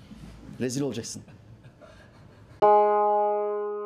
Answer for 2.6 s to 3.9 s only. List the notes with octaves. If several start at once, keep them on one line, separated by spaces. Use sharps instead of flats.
G#3